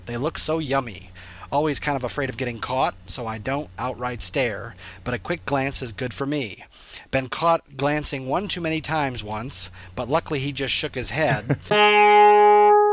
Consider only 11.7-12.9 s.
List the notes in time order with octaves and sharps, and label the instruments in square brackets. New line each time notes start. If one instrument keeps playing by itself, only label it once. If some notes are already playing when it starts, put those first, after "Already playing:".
[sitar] G#3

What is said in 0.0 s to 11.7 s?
They look so yummy. Always kind of afraid of getting caught, so I don't outright stare, but a quick glance is good for me. Been caught glancing one too many times once, but luckily he just shook his head,